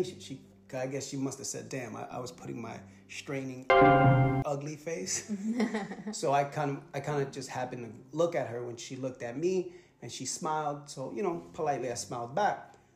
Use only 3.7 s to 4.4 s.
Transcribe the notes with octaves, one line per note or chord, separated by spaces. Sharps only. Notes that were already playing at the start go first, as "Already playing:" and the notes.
Already playing: G4 C5 F5
C#3
C3